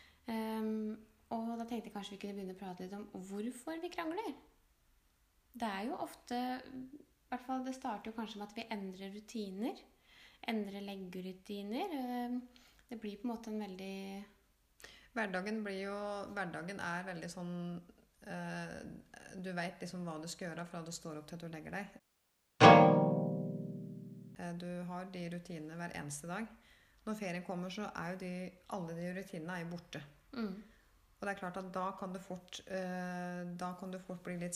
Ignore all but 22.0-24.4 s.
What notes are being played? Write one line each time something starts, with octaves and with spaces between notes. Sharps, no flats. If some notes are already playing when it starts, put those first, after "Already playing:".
B2 D#3 F3 G3 A#3 C#5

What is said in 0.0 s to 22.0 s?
Ehm, og da tenkte jeg kanskje vi kunne begynne å prate litt om hvorfor vi krangler. Det er jo ofte i hvert fall Det starter jo kanskje med at vi endrer rutiner. Endrer leggerutiner. Ehm, Det blir på en måte en veldig Hverdagen blir jo Hverdagen er veldig sånn eh, Du veit liksom hva du skal gjøre fra du står opp til du legger deg.